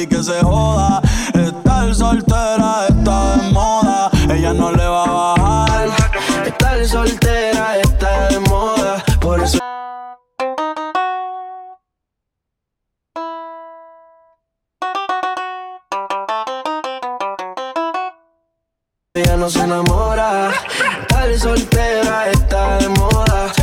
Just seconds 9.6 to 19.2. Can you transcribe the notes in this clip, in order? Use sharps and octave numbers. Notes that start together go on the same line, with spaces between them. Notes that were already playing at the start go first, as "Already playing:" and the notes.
Already playing: B3
C4
D#4
D#4
F#4
E4
F#4
G4
F#4
F#4
F#4
G3
G3
A3
C4
D#4
C4
B3
G3
F#3
C4
E4
F#4